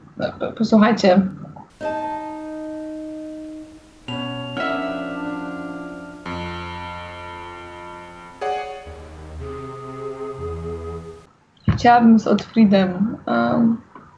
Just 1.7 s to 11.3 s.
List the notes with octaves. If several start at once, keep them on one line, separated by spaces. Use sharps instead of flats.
D#4 D#5 A5
B2 C#4 F7
F3 C#4 D4 E4 A#4 E5 F#5 F6
F2
G#4 C#5 D5 F#5
D#2
C3 G#4
E2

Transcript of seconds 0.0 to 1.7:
no, Posłuchajcie,